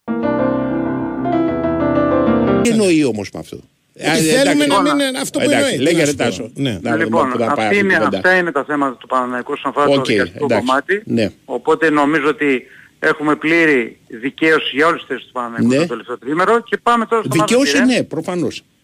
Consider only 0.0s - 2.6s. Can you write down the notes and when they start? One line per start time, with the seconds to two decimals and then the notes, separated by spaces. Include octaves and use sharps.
0.08 E3 A#3
0.23 C2 D4
0.39 C2 C4
0.55 C3
0.70 E3
0.86 C2
1.01 C2
1.17 C3
1.25 F4
1.32 E3 E4
1.48 E2 E4
1.63 E2 E4
1.80 C3 D4
1.95 E3 D4
2.11 E2 C4
2.26 E2 A#3
2.42 C3
2.47 G3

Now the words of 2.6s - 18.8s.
ήταν. εννοεί όμως με αυτό; Ότι Α, θέλουμε εντάξει, να μην λοιπόν, είναι αυτό που εντάξει, εννοεί. λέγε τι να ρε σου πω. Τάσο. Ναι. Να δούμε λοιπόν, πού θα πάει αυτή αυτή η είναι, κουβέντα. αυτά είναι τα θέματα του Παναναϊκού όσον αφορά Οκ, το δικαστικό εντάξει, κομμάτι. ναι. Οπότε νομίζω ότι έχουμε πλήρη δικαίωση για όλες τις θέσεις του Παναναϊκού Ναι. το τελευταίο τρίμερο και πάμε τώρα στο Δικαίωση μάτς ναι, προφανώς.